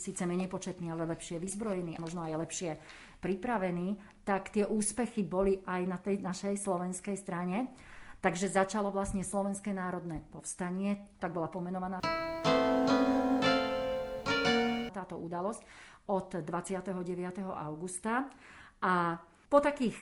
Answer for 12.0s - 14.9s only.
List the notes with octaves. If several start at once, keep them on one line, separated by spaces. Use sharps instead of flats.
E4
A3 B3 C4 C5
B3 C#4
A4 C5 D5 F5
C#4 A#4 D5
A#3 D5 F#5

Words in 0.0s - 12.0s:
síce menej početní, ale lepšie vyzbrojení možno aj lepšie pripravení, tak tie úspechy boli aj na tej našej slovenskej strane. Takže začalo vlastne Slovenské národné povstanie, tak bola pomenovaná